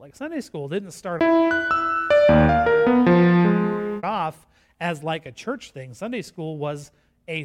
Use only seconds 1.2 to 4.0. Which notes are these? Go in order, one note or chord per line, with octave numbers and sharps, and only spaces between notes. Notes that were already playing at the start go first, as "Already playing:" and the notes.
E4
F#6
E6
D5
D#2
F5
A#4
B3
F3
G#3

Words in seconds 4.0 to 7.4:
off as like a church thing. Sunday school was a